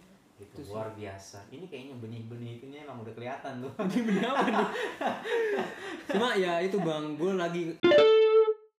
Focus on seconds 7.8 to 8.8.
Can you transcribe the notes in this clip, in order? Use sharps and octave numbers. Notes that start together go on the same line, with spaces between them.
F4
D5
A4